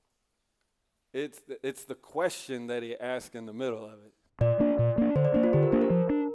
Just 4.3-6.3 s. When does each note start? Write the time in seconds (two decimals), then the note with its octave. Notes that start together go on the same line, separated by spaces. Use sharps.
4.41 A#2 D5
4.60 A#3 D4
4.79 A#2
4.98 A#3 D4
5.15 D3 C5
5.25 D5
5.34 A#3 D4 C5
5.43 F4
5.53 D3 G4
5.63 A#4
5.72 A#3 D4 C5
5.81 A#4
5.90 F3
6.10 D4